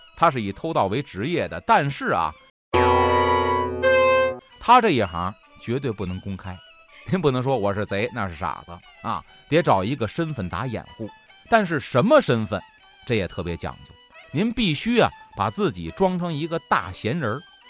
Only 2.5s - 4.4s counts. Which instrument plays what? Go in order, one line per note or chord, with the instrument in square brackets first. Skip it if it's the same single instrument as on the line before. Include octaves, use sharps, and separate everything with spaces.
[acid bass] F2 [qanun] B2 [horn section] A#4 C#5 B5
[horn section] C5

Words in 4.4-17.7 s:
他这一行绝对不能公开。您不能说我是贼，那是傻子啊，得找一个身份打掩护。但是什么身份，这也特别讲究。您必须啊，把自己装成一个大闲人，